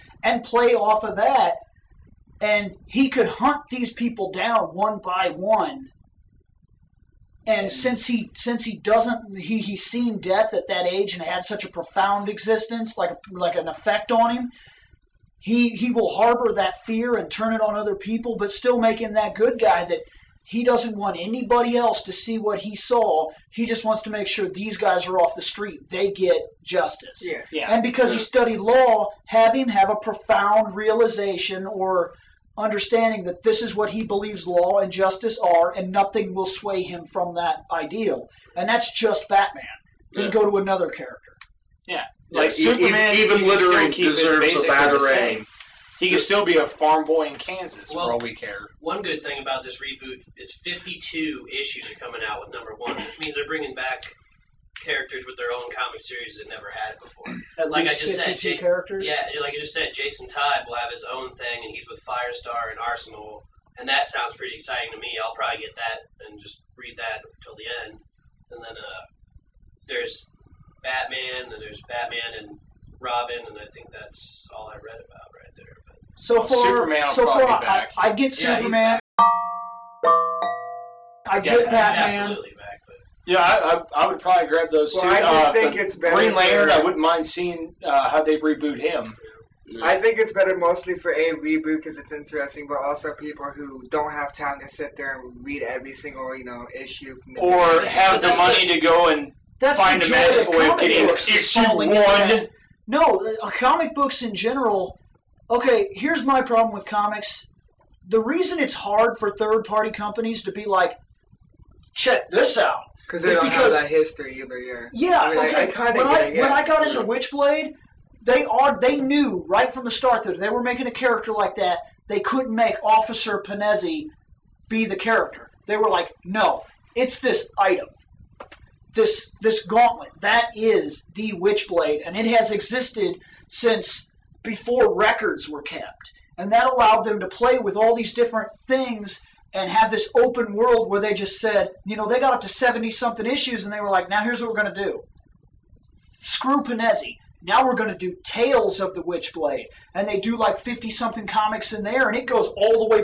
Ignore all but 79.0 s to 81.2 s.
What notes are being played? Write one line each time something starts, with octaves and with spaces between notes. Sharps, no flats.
F5 A#5 C#6 D6
B4 E5 C6 D6
F5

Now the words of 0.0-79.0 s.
and play off of that. And he could hunt these people down one by one and since he since he doesn't he he's seen death at that age and had such a profound existence, like a, like an effect on him, he he will harbor that fear and turn it on other people, but still make him that good guy that he doesn't want anybody else to see what he saw. He just wants to make sure these guys are off the street. They get justice. Yeah. Yeah. And because he studied law, have him have a profound realization or understanding that this is what he believes law and justice are, and nothing will sway him from that ideal. And that's just Batman. Then Yeah. go to another character. Yeah. Yeah, Like e- e- Superman, even he littering deserves a basically bad the He could still be a farm boy in Kansas Well- for all we care. One good thing about this reboot is 52 issues are coming out with number one, which means they're bringing back characters with their own comic series that never had it before. At Like I least just said, 52 characters. Yeah, like I just said, Jason Todd will have his own thing, and he's with Firestar and Arsenal, and that sounds pretty exciting to me. I'll probably get that and just read that till the end. And then uh, there's Batman, and there's Batman and Robin, and I think that's all I read about right there. But So far, Superman so far, back. I, I'd get Yeah, Superman.